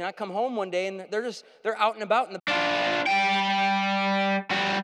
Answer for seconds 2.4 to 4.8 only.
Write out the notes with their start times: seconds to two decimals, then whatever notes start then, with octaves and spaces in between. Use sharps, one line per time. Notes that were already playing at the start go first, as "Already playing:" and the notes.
2.48 D4 F4
3.06 G3 G5
4.51 G3 F#4